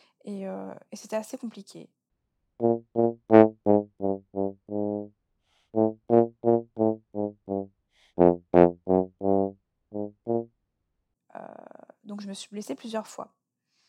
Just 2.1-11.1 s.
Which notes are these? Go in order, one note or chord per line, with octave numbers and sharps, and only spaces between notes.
A#2
A#2
A2
G#2
G2
G2
G#2
A2
A#2
A#2
A2
G#2
G2
F2
F2
F#2
G2
G#2
A#2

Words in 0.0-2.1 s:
et, euh, et c'était assez compliqué.